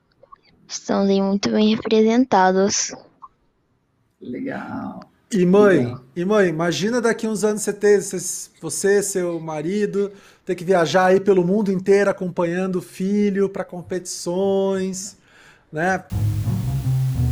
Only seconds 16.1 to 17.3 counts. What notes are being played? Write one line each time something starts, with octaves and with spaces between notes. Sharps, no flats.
A1 D2 G#2
A2 C#3 E3 F#3
C2 C#3
C3
D#2 B2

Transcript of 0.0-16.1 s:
Estamos aí muito bem representados. Legal. E mãe, Legal. e mãe, imagina daqui uns anos você ter, você, você, seu marido, ter que viajar aí pelo mundo inteiro acompanhando o filho para competições, né?